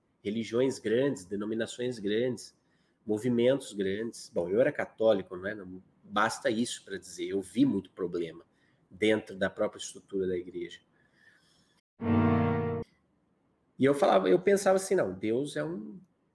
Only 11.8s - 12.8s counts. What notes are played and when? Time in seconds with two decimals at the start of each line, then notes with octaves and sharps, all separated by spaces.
12.02 G2 B2 D#3 A3 A#3